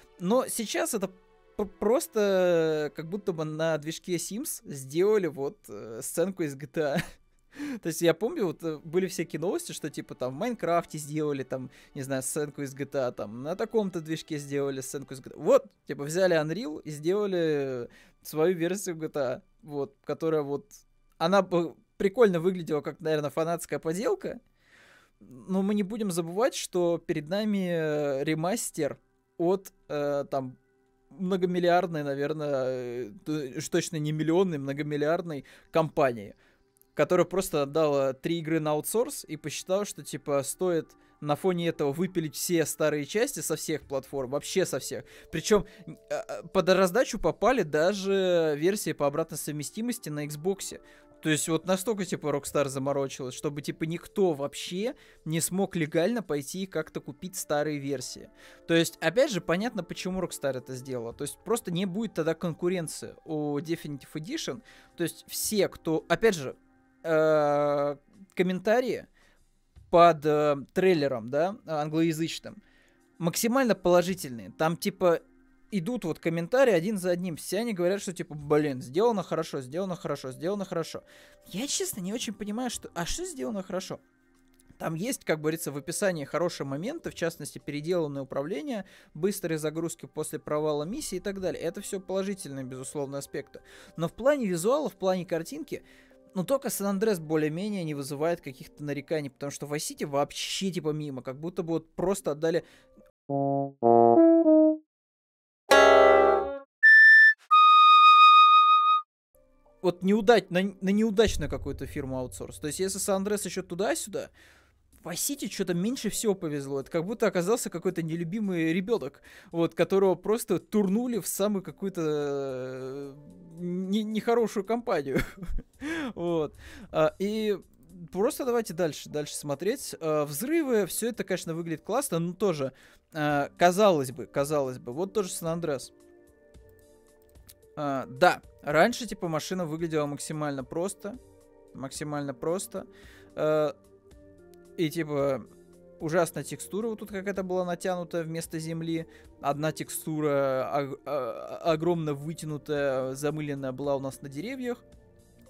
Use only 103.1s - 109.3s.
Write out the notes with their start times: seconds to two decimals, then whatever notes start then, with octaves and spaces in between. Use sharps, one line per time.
103.29 C#3
103.82 A#2
104.16 E4
104.44 D#4
105.71 C#2 C#4 G4 D#5 E5
106.83 A6
107.51 D#6